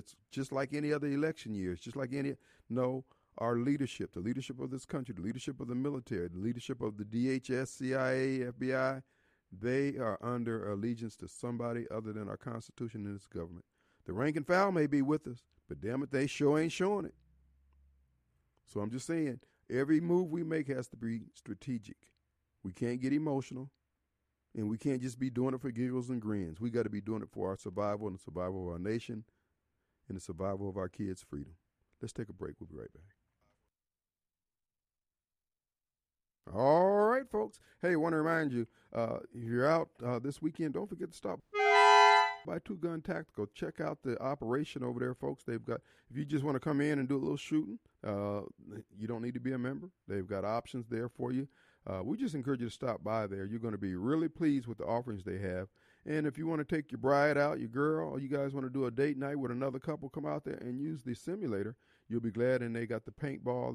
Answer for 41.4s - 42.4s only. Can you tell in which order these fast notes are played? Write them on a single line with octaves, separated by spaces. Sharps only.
G#4 G5 F5 B5 A5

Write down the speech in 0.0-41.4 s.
it's just like any other election years, just like any. No, our leadership, the leadership of this country, the leadership of the military, the leadership of the DHS, CIA, FBI, they are under allegiance to somebody other than our Constitution and its government. The rank and file may be with us, but damn it, they sure ain't showing it. So I'm just saying, every move we make has to be strategic. We can't get emotional, and we can't just be doing it for giggles and grins. We got to be doing it for our survival and the survival of our nation and the survival of our kids' freedom. Let's take a break. We'll be right back. All right, folks. Hey, want to remind you, uh, if you're out uh, this weekend, don't forget to stop